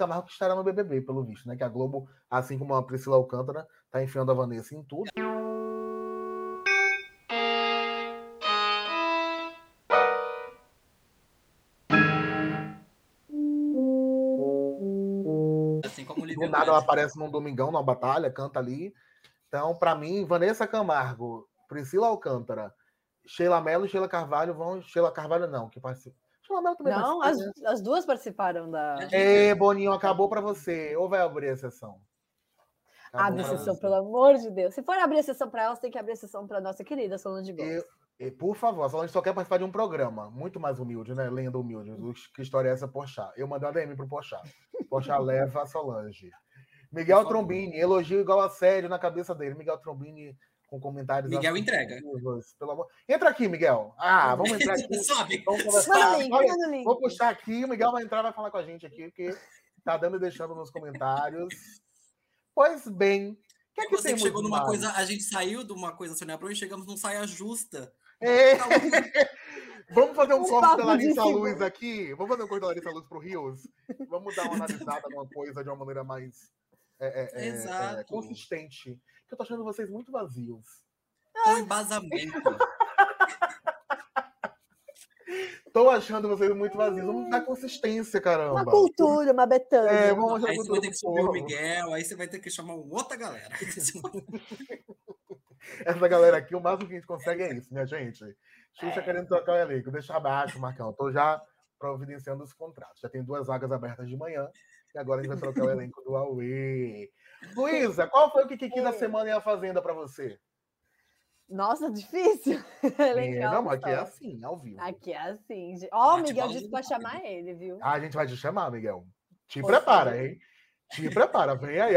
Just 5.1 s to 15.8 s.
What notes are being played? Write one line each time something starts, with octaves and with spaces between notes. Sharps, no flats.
A3 F#4
G4 G6 C#7 D#7
A#3 G#4
G#3 D#5
E4
A#4 B4 D5 D#5 F#5
F1 G#2 D#3 E6 G#6 D#7
D4
C4
C#3
G3
D#3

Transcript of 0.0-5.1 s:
Camargo que estará no BBB, pelo visto, né? Que a Globo, assim como a Priscila Alcântara, tá enfiando a Vanessa em tudo.